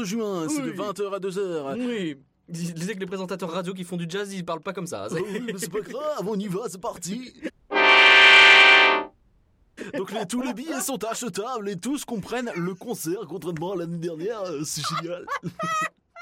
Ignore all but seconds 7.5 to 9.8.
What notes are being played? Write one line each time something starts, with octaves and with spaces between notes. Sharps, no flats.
F#3 A3 C4 D4 D#4 G4